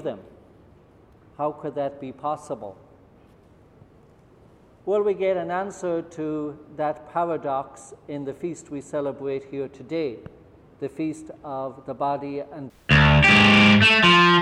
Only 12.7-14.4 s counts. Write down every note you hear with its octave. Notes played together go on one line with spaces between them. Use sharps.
D2
G#2 G4
A3
F3